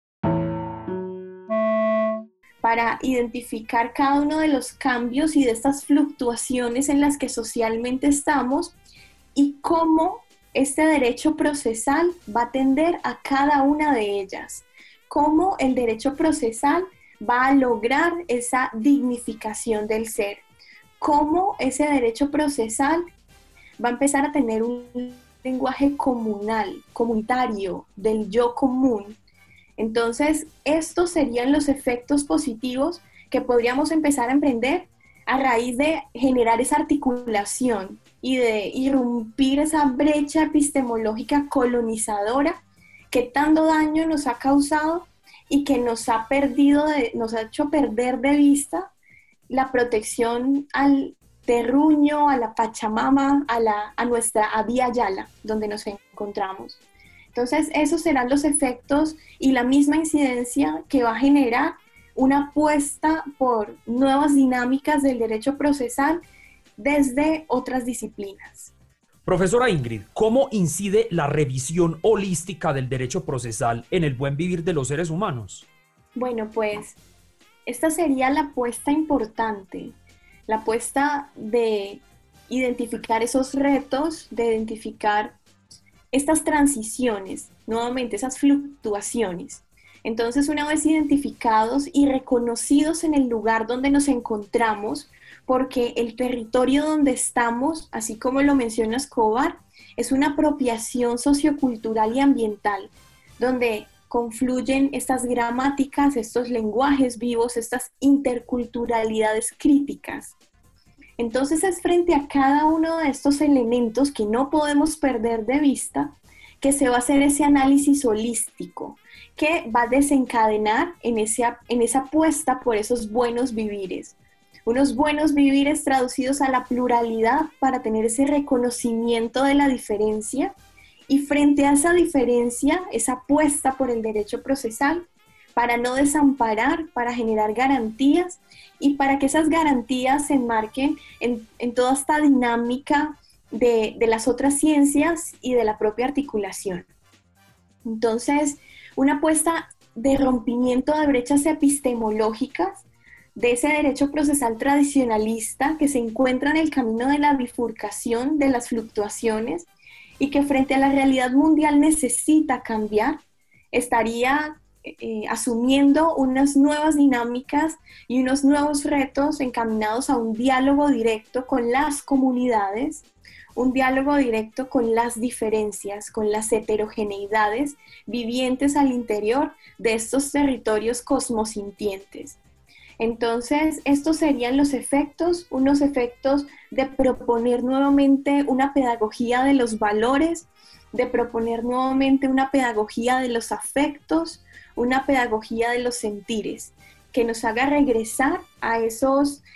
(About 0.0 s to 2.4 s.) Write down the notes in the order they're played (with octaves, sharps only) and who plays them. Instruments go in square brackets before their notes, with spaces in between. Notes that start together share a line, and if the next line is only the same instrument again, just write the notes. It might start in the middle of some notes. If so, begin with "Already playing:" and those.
[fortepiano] E2 A2
F#3
[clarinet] A3